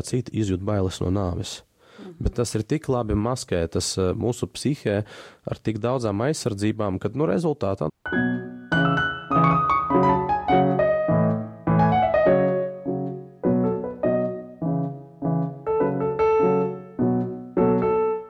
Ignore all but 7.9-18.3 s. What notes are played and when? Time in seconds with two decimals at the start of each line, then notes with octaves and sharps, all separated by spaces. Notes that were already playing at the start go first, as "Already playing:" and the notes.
8.06 F#6
8.12 B2 F#3 G#6
8.72 C#3 E3 F#6
8.85 E6
8.97 F#6
9.30 C#3 D#6
9.36 E3
9.44 C#6
9.51 D#6
9.70 C#6
9.90 C#3 B5
9.95 F#3
10.03 B5
10.09 A5
10.29 G#5
10.48 C#3 F#3 F#5
10.79 D#5
11.08 A2 E3
11.67 A2 E3
11.79 G#5
11.92 F#5
12.02 E5
12.14 D#5
12.25 C#3 F#3 C#5
12.85 C#3 F#3
13.43 B2 F#3 B4
13.64 A4
13.84 B4
14.03 B2 F#3 D#5
14.62 C#3 E3
15.22 C#3 E3
15.67 A4
15.80 C#3 F#3 B4
16.00 A4
16.19 A4
16.39 C#3 F#3
16.99 B2 F#3
17.57 B2 F#3 A4
17.82 A4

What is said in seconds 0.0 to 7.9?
citi izjūt bailes no nāves. Bet tas ir tik labi maskētas eh, mūsu psihē ar tik daudzām aizsardzībām, ka nu, rezultātā